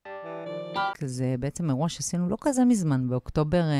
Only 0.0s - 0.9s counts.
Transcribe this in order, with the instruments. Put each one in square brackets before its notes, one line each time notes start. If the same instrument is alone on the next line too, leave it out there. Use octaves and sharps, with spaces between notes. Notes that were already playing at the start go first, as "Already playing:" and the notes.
[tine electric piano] G4 D5 A5
[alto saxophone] E3
[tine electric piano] D#3 F3 [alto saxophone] D5
[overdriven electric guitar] G4 [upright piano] B5 F6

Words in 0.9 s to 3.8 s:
זה בעצם אירוע שעשינו לא כזה מזמן, באוקטובר